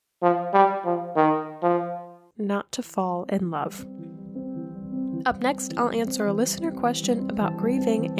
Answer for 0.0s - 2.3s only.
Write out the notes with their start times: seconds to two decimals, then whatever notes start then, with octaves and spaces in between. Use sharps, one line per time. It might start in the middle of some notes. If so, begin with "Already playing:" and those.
0.22 F3
0.53 G3
0.85 F3
1.16 D#3
1.63 F3